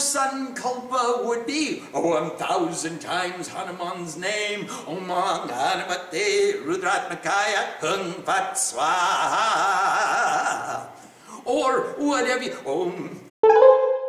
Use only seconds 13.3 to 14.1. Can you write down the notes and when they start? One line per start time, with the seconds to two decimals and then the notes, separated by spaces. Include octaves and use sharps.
13.43 A4
13.49 G#5
13.56 B4
13.62 C5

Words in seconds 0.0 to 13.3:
sankalpa would be. Oh, thousand times Hanuman's name. Om Hanumate Rudratmakaya Hung Fat Swaha. Or whatever you, Om